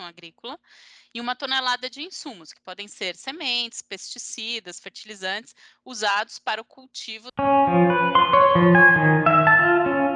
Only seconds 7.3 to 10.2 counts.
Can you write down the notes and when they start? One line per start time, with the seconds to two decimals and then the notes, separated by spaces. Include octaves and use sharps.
7.39 C#4
7.67 F3
7.90 B4
8.15 C6
8.33 C#5
8.55 F3
8.75 G#5
8.96 D#3
9.26 E5
9.47 A5
9.59 F4
9.86 C#4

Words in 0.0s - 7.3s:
agrícola e uma tonelada de insumos, que podem ser sementes, pesticidas, fertilizantes, usados para o cultivo